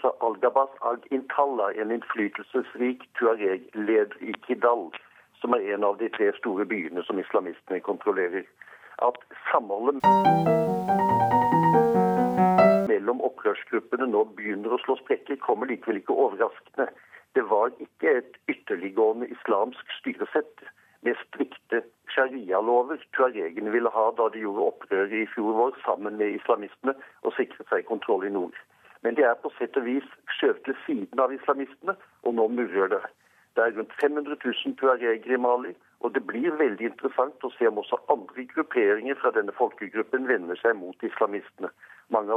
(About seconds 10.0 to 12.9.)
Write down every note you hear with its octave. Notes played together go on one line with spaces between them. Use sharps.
G3 A#5
E3 G5
A#3 E5
F#3
G3 G5
A#5
A#2 A#5
G5
B3 A#5
A#5
E3 A#5
A#5
A#3 G5
F#3
B3
F#3
G3 E5